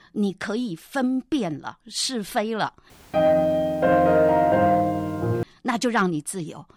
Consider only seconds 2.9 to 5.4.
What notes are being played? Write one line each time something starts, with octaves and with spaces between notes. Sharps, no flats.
F2 D#3 D#5 G5
F2 D#3 C5 F5
A#4 D#5
F5 A#5
G2 D#3 C5 F5
A#2 F3